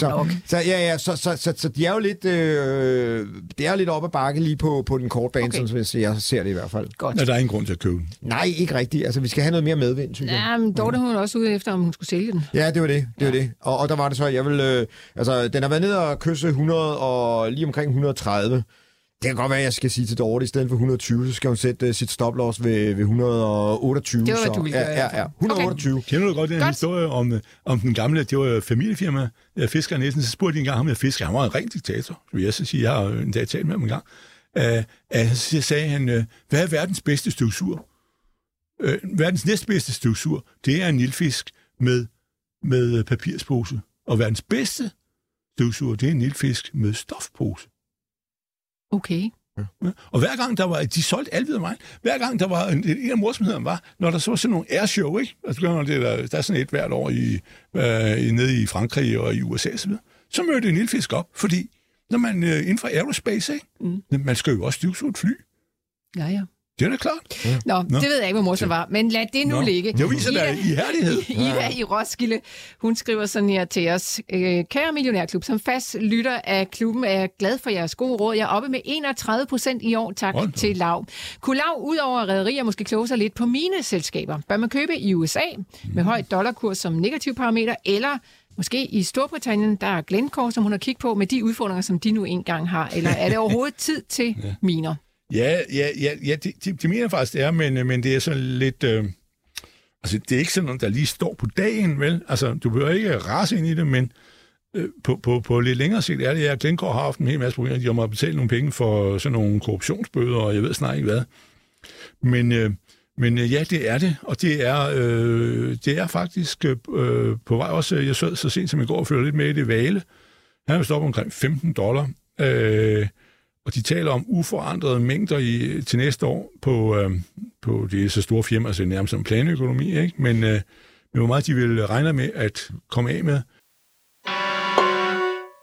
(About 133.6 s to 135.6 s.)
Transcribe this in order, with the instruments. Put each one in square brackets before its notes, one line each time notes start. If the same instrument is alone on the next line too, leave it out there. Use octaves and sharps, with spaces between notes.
[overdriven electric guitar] F#3 G3 [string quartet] C#5 D5 B5
[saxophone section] F#4 [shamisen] C5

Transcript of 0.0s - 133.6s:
Så, nok. så, ja, ja, så, så, så, så, de er jo lidt, øh, det er jo lidt op ad bakke lige på, på den korte bane, Okay. sådan som jeg ser det i hvert fald. Godt. Ja, der er ingen grund til at købe den. Nej, ikke rigtigt. Altså, vi skal have noget mere medvind, synes jeg. Ja, men Dorte hun også ude efter, om hun skulle sælge den. Ja, det var det. Det var det. Og, og der var det så, jeg vil... Øh, altså, den har været nede og kysse 100 og lige omkring 130. Det kan godt være, at jeg skal sige til Dorte, i stedet for 120, så skal hun sætte uh, sit stoploss ved, ved 128. Det var, hvad så, du ville ja, gøre, ja, fald. ja, 128. Okay. Kender du godt den Godt. historie om, øh, om den gamle, det var jo familiefirma, øh, Fisker Nielsen, så spurgte de engang ham, jeg fisker, han var en ren diktator, vil jeg så sige, jeg har jo en dag talt med ham en gang. Uh, uh, så sagde han, uh, hvad er verdens bedste støvsur? Uh, verdens næstbedste støvsur, det er en nilfisk med, med øh, papirspose. Og verdens bedste støvsur, det er en nilfisk med stofpose. Okay. Ja. Og hver gang der var, de solgte alt videre hver gang der var, en, en af morsomhederne var, når der så var sådan nogle airshow, ikke? Altså, det der, der er sådan et hvert år i, øh, nede i Frankrig og i USA osv., så mødte en lille fisk op, fordi når man øh, inden for aerospace, ikke? Mm. man skal jo også støvsuge et fly. Ja, ja. Det er da klart. Ja. Nå, Nå, det ved jeg ikke, hvor morsom var, men lad det nu Nå. ligge. Jeg viser dig i herlighed. Ida i Roskilde, hun skriver sådan her til os. Øh, kære Millionærklub, som fast lytter af klubben er jeg glad for jeres gode råd. Jeg er oppe med 31 procent i år, tak Hold til Lav. Kunne Lav ud over rædderier måske kloge sig lidt på mine selskaber? Bør man købe i USA med høj dollarkurs som negativ parameter, eller Måske i Storbritannien, der er Glencore, som hun har kigget på med de udfordringer, som de nu engang har. Eller er det overhovedet tid til ja. miner? Ja, ja, ja, ja det, det, det mener jeg faktisk, det er, men, øh, men det er sådan lidt... Øh, altså, det er ikke sådan noget, der lige står på dagen, vel? Altså, du behøver ikke rase ind i det, men øh, på, på, på lidt længere sigt er det, at Glencore har haft en hel masse problemer. De har måttet betale nogle penge for sådan nogle korruptionsbøder, og jeg ved snart ikke hvad. Men, øh, men øh, ja, det er det, og det er, øh, det er faktisk øh, på vej også. Øh, jeg så så sent som i går og følte lidt med i det vale. Han er stoppet omkring 15 dollar. Øh, og de taler om uforandrede mængder i, til næste år på, øh, på det så store firma, altså nærmest som planøkonomi, ikke? Men, øh, men hvor meget de vil regne med at komme af med.